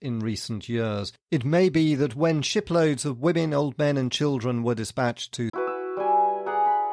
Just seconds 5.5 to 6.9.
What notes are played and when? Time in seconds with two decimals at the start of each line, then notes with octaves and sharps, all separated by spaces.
5.53 E4 F#4 B4
5.67 E6
5.97 G3 G#5
6.46 G#4 D5 F#5 A#5
6.66 B5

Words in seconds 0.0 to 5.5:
in recent years. It may be that when shiploads of women, old men, and children were dispatched to